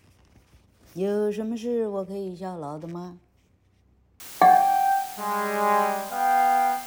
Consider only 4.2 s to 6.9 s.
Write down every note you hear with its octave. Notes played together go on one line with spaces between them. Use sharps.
F#5 G5
G3 G#3
B3 F5 G5